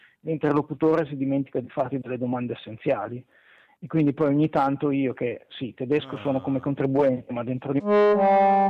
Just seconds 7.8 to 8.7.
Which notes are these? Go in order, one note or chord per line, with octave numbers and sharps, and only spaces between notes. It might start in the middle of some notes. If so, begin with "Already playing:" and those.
G#3
G3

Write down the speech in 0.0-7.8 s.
l'interlocutore si dimentica di farti delle domande essenziali. E quindi poi ogni tanto io che sì, tedesco sono come contribuente, ma dentro di